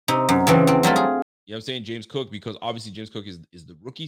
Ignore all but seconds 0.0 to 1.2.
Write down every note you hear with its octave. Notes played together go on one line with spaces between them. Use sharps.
C3 D#4
F#2
C#3 E3 C4 D4
E2 C4
F#3 G3 A3 F4
G#4